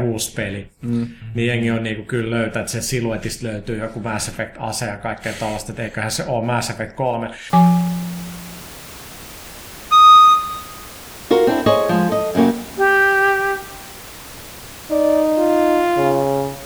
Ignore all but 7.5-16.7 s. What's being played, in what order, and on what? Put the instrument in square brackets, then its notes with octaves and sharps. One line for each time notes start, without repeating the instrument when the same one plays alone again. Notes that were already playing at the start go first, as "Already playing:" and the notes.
[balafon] F3 G#5 D6
[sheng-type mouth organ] D#6
[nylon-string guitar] F4 F#4 A#4
C4 D4 E4
G#4 C5 C#5 D#5
F3 G#3
A4 D#5
F#2 C#3 A#3 F#4 G4
[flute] G4
[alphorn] D#4 [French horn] D5
[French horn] F4
[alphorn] C#3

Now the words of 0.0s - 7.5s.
uusi peli. Mm. Niin jengi on niinku kyllä löytää, että sen siluetista löytyy joku Mass Effect-ase ja kaikkea tällaista, että eiköhän se ole Mass Effect 3.